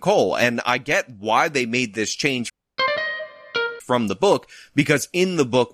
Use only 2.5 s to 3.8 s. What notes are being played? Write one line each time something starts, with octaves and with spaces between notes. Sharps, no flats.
C5
D5
D#5
A#4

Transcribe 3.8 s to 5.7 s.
from the book because in the book,